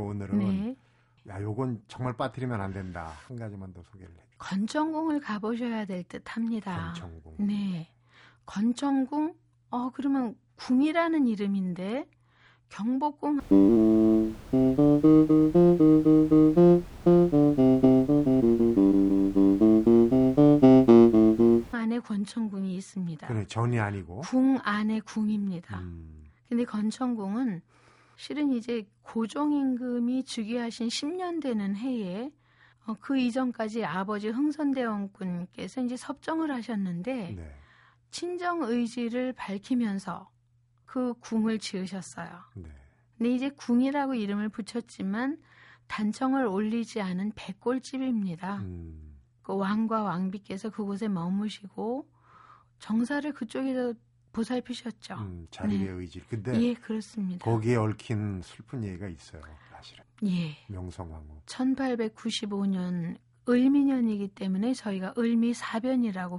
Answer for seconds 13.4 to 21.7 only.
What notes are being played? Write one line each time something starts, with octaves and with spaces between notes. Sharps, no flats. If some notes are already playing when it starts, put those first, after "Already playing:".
G2
A#2
A2
C3
D3
D#3
D#3
F3
D#3
D#3
D#3
F3
F3
D3
C3
C3
D3
C3
A#2
A#2
G2
G2
G2
G2
A2
A#2
C3
D3
C3
A#2
A2
A#2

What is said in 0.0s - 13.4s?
오늘은 네. 야 요건 정말 빠뜨리면 안 된다. 한 가지만 더 소개를 해. 건청궁을 가보셔야 될듯 합니다. 건청궁. 네, 건청궁. 어 그러면 궁이라는 이름인데 경복궁